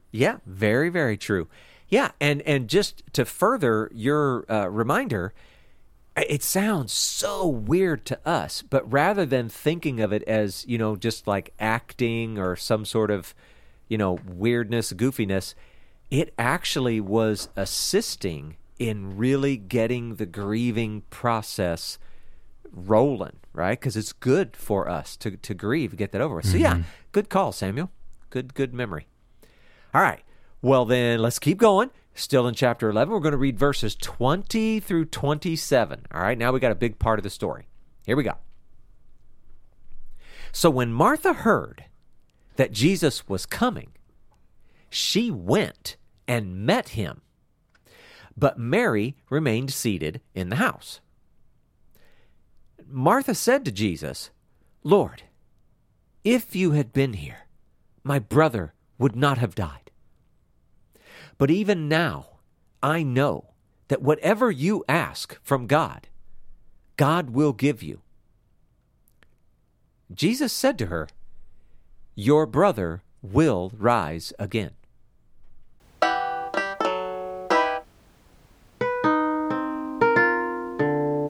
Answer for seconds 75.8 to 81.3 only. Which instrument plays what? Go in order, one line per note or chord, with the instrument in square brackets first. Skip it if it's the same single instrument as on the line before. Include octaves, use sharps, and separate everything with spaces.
[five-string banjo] E3 G4 F#5
G3 G4
F#3 A4
D#4 E4 G4 B4
[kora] B4
D#4
C4
A#4
F4
D3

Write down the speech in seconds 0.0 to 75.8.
Yeah, very, very true. Yeah, and, and just to further your uh, reminder, it sounds so weird to us, but rather than thinking of it as, you know, just like acting or some sort of, you know, weirdness, goofiness, it actually was assisting in really getting the grieving process rolling, right? Because it's good for us to, to grieve, get that over with. So, mm-hmm. yeah, good call, Samuel. Good, good memory. All right. Well, then let's keep going. Still in chapter 11, we're going to read verses 20 through 27. All right. Now we got a big part of the story. Here we go. So, when Martha heard that Jesus was coming, she went and met him but Mary remained seated in the house. Martha said to Jesus, Lord, if you had been here, my brother would not have died. But even now, I know that whatever you ask from God, God will give you. Jesus said to her, Your brother will rise again.